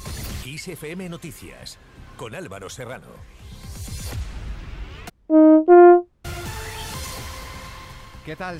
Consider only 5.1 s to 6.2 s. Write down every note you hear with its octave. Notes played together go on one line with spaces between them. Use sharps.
D#4
F4